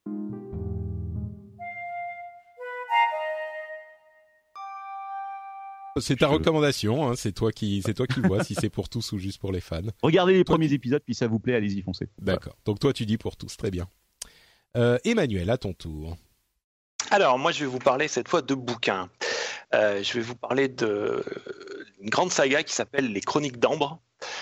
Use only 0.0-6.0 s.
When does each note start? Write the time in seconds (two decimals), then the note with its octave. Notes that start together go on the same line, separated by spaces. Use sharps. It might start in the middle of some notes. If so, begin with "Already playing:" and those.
0.06 G#3 D#4 F4
0.29 B2 G4
0.53 E2 G#2
1.11 A#2 G#3
1.59 F5
2.58 B4
2.90 F5 G#5 A#5
3.11 D#5
4.56 G5 D6